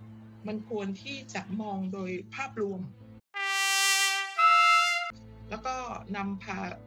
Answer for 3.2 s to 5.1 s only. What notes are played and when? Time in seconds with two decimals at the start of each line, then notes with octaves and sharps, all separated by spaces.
3.37 G4
4.39 F5 E6